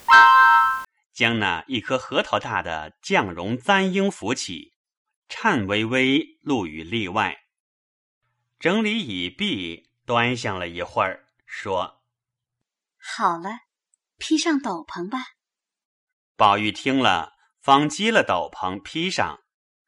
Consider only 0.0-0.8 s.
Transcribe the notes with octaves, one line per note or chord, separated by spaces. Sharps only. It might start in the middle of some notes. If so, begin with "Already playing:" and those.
A#5 C6 E6 G6